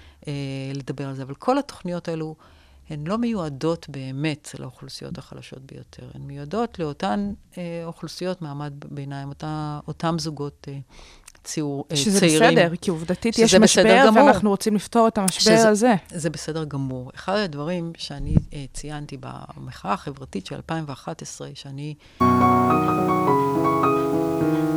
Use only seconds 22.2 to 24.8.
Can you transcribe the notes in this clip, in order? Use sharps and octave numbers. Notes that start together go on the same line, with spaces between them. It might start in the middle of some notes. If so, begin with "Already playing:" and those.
Already playing: F#2 B2 C#6
F#3 C#6
D#3 D#6
D#6
F#3
C#6
C#3 B5
E3
C#6
C#3 D#6
E3
D#3